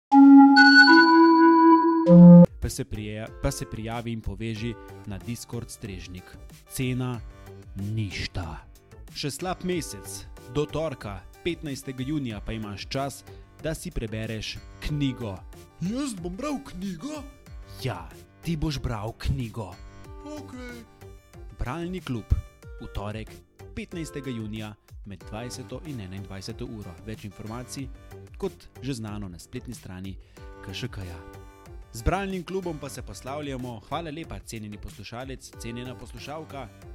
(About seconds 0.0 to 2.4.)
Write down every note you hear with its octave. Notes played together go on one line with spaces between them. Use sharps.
C#4
F#6
E4
F3